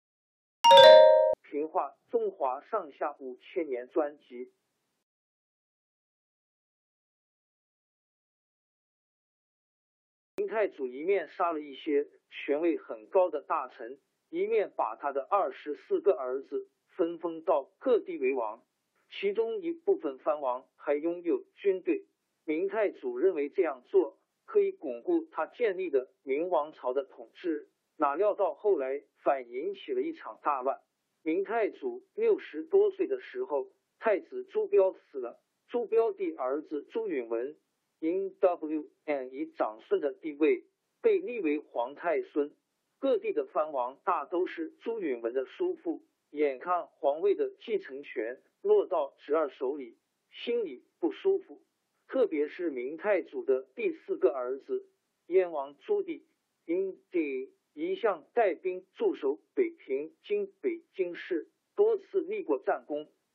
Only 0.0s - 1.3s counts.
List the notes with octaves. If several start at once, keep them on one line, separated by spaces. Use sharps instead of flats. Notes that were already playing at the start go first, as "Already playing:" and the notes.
A#5
C#5
C5
D#5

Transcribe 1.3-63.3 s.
《评话中华上下五千年》专辑。明太祖一面杀了一些权位很高的大臣，一面把他的二十四个儿子分封到各地为王，其中一部分藩王还拥有军队。明太祖认为这样做。可以巩固他建立的明王朝的统治，哪料到后来反引起了一场大乱。明太祖六十多岁的时候，太子朱标死了，朱标的儿子朱允文 因 W N 以长孙的地位 被立为皇太孙。各地的藩王大都是朱允文的叔父，眼看皇位的继承权落到侄儿手里，心里不舒服。特别是明太祖的第四个儿子燕王朱棣，因帝一向带兵驻守北平（今北京市），多次立过战功，